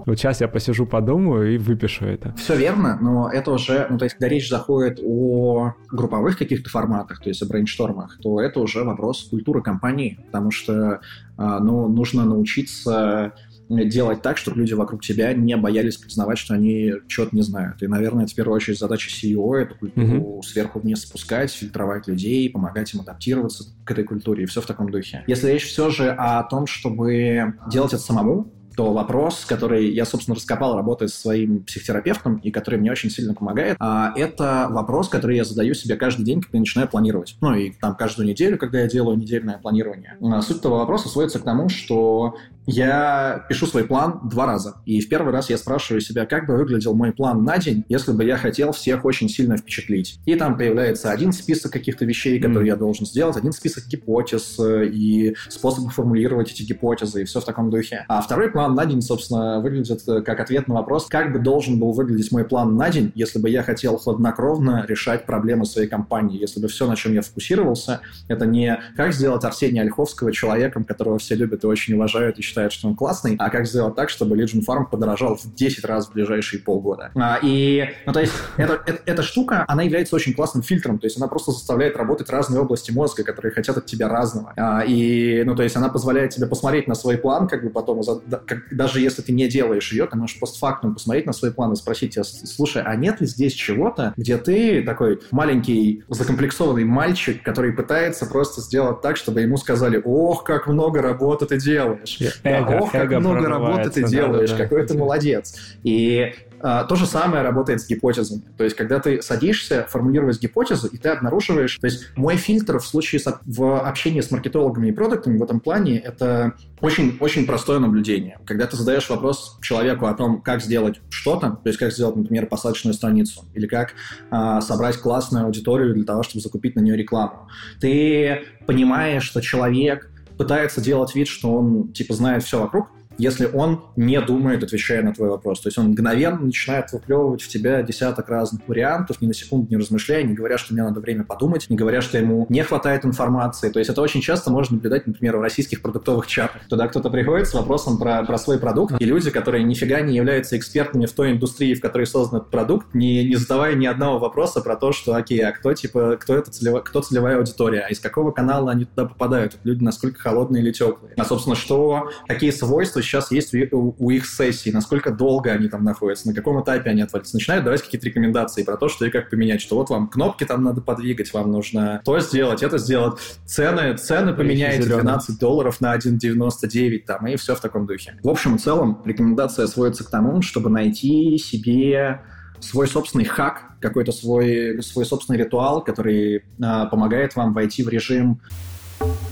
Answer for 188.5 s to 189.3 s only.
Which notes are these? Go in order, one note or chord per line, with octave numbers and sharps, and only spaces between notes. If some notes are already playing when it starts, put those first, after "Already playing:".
Already playing: F2
F2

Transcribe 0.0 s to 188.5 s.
Вот сейчас я посижу, подумаю и выпишу это. Все верно, но это уже, ну, то есть, когда речь заходит о групповых каких-то форматах, то есть о брейнштормах, то это уже вопрос культуры компании, потому что, а, ну, нужно научиться делать так, чтобы люди вокруг тебя не боялись признавать, что они что-то не знают. И, наверное, это в первую очередь задача CEO эту культуру mm-hmm. сверху вниз спускать, фильтровать людей, помогать им адаптироваться к этой культуре и все в таком духе. Если речь все же о том, чтобы делать это самому, то вопрос, который я, собственно, раскопал, работая со своим психотерапевтом, и который мне очень сильно помогает, а, это вопрос, который я задаю себе каждый день, когда начинаю планировать. Ну, и там каждую неделю, когда я делаю недельное планирование. А, суть этого вопроса сводится к тому, что я пишу свой план два раза. И в первый раз я спрашиваю себя, как бы выглядел мой план на день, если бы я хотел всех очень сильно впечатлить. И там появляется один список каких-то вещей, которые mm. я должен сделать, один список гипотез э, и способов формулировать эти гипотезы, и все в таком духе. А второй план на день, собственно, выглядит э, как ответ на вопрос, как бы должен был выглядеть мой план на день, если бы я хотел хладнокровно решать проблемы своей компании, если бы все, на чем я фокусировался, это не как сделать Арсения Ольховского человеком, которого все любят и очень уважают, и считает, что он классный, а как сделать так, чтобы Legion Farm подорожал в 10 раз в ближайшие полгода. А, и, ну, то есть, это, это, эта штука, она является очень классным фильтром, то есть она просто заставляет работать разные области мозга, которые хотят от тебя разного. А, и, ну, то есть она позволяет тебе посмотреть на свой план, как бы потом, как, даже если ты не делаешь ее, ты можешь постфактум посмотреть на свой план и спросить тебя, слушай, а нет ли здесь чего-то, где ты такой маленький закомплексованный мальчик, который пытается просто сделать так, чтобы ему сказали, ох, как много работы ты делаешь! Эго, ох, как много работы ты делаешь, да, да, какой ты молодец. И то же самое работает с гипотезами. То есть, когда ты садишься формулировать гипотезу, и ты обнаруживаешь... То есть, мой фильтр в случае с, в общении с маркетологами и продуктами в этом плане— это очень, очень простое наблюдение. Когда ты задаешь вопрос человеку о том, как сделать что-то, то есть, как сделать, например, посадочную страницу, или как а, собрать классную аудиторию для того, чтобы закупить на нее рекламу, ты понимаешь, что человек пытается делать вид, что он, типа, знает все вокруг, если он не думает, отвечая на твой вопрос. То есть он мгновенно начинает выплевывать в тебя десяток разных вариантов, ни на секунду не размышляя, не говоря, что мне надо время подумать, не говоря, что ему не хватает информации. То есть это очень часто можно наблюдать, например, в российских продуктовых чатах. Туда кто-то приходит с вопросом про, про свой продукт, и люди, которые нифига не являются экспертами в той индустрии, в которой создан этот продукт, не, не задавая ни одного вопроса про то, что, окей, а кто, типа, кто это целевая, кто целевая аудитория, а из какого канала они туда попадают, люди насколько холодные или теплые. А, собственно, что, какие свойства сейчас есть у, у их сессий, насколько долго они там находятся, на каком этапе они отвалятся. Начинают давать какие-то рекомендации про то, что и как поменять, что вот вам кнопки там надо подвигать, вам нужно то сделать, это сделать. Цены, цены поменяете 12 долларов на 1,99 там, и все в таком духе. В общем и целом, рекомендация сводится к тому, чтобы найти себе свой собственный хак, какой-то свой, свой собственный ритуал, который э, помогает вам войти в режим